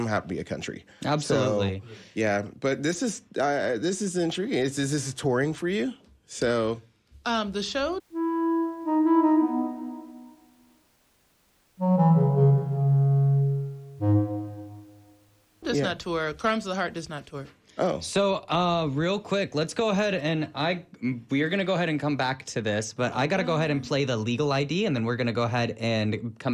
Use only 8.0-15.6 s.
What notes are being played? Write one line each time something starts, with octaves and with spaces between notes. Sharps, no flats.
E4
D#4
E4
D#4
B3
F#3
E3
C#3
C#3
C#3
G#2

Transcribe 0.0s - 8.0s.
them happened to be a country. Absolutely. So, yeah, but this is uh, this is intriguing. Is, this is this touring for you? So Um, the show